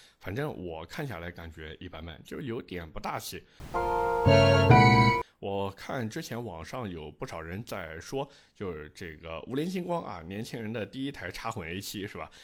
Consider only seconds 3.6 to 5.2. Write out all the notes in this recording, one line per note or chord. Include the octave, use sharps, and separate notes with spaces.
F3 A#4 C6
G2 C#3 A3 C#4 C#5 F6
C2 A#2 G#3 F#5 B5 C#7 D7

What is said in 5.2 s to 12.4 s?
我看之前网上有不少人在说，就是这个五菱星光啊，年轻人的第一台插混 A7 是吧？